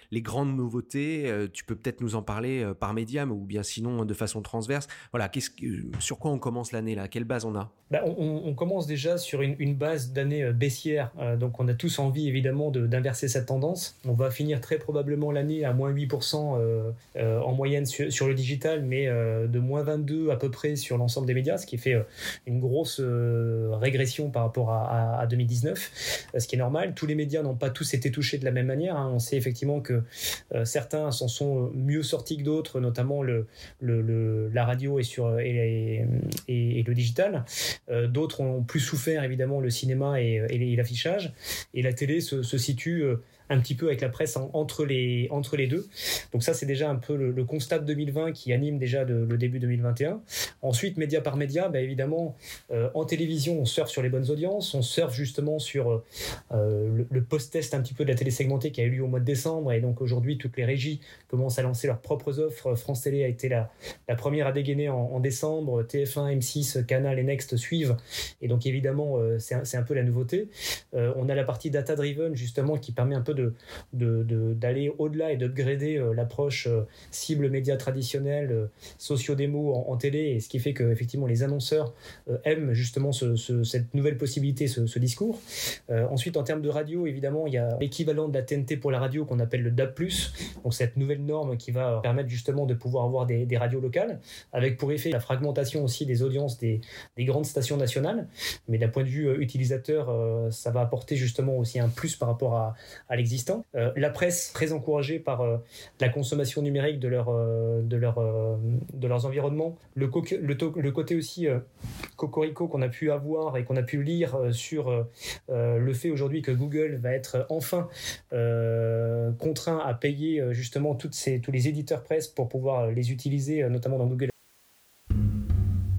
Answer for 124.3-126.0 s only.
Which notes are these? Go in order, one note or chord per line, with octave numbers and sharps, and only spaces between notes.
G#2
F#2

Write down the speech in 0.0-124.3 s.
grandes nouveautés euh, Tu peux peut-être nous en parler par médium ou bien sinon de façon transverse. Voilà, sur quoi on commence l'année là? Quelle base on a? Bah, on, commence déjà sur une, base d'année baissière, donc on a tous envie évidemment d'inverser cette tendance. On va finir très probablement l'année à moins 8% en moyenne sur, le digital, mais de moins 22 à peu près sur l'ensemble des médias, ce qui fait une grosse régression par rapport à, à, à 2019, ce qui est normal. Tous les médias n'ont pas tous été touchés de la même manière. Hein. On sait effectivement que euh, certains s'en sont mieux sortis que d'autres, notamment le, la radio et, sur, et, le digital. Euh, d'autres ont plus souffert évidemment le cinéma et, l'affichage. Et la télé se situe un petit peu avec la presse en, entre, les, entre les deux. Donc ça, c'est déjà un peu le, constat de 2020 qui anime déjà de, le début 2021. Ensuite, média par média, bah, évidemment, euh, en télévision, on surfe sur les bonnes audiences, on surfe justement sur euh, le, post-test un petit peu de la télé segmentée qui a eu lieu au mois de décembre. Et donc aujourd'hui, toutes les régies commencent à lancer leurs propres offres. France Télé a été la, la première à dégainer en, décembre. TF1, M6, Canal et Next suivent. Et donc évidemment, euh, c'est un, un, peu la nouveauté. On a la partie data-driven justement qui permet un peu d'aller de, de, au-delà et d'upgrader euh, l'approche euh, cible média traditionnelle, euh, socio-démo en, télé, et ce qui fait que effectivement les annonceurs aiment justement ce, ce, cette nouvelle possibilité, ce, discours. ensuite, en termes de radio, évidemment, il y a l'équivalent de la TNT pour la radio qu'on appelle le DAB+, donc cette nouvelle norme qui va permettre justement de pouvoir avoir des, radios locales, avec pour effet la fragmentation aussi des audiences des, des grandes stations nationales, mais d'un point de vue utilisateur, ça va apporter justement aussi un plus par rapport à, à Euh, la presse, très encouragée par euh, la consommation numérique de, leur, euh, de, leur, de leurs environnements. Le, côté aussi cocorico qu'on a pu avoir et qu'on a pu lire sur le fait aujourd'hui que Google va être enfin contraint à payer justement tous les éditeurs presse pour pouvoir les utiliser, notamment dans Google